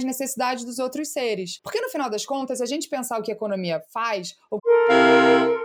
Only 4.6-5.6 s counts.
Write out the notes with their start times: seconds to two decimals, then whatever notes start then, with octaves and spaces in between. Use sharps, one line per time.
4.64 A4 A#4 C6
4.88 C3 E4 F5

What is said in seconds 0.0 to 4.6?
necessidades dos outros seres. Porque no final das contas, a gente pensar o que a economia faz, ou o